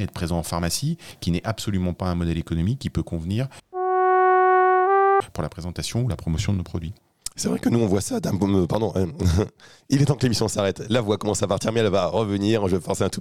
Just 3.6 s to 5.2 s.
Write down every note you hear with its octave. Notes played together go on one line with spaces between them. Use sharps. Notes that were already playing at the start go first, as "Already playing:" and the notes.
F#4
G4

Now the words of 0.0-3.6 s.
à être présent en pharmacie, qui n'est absolument pas un modèle économique qui peut convenir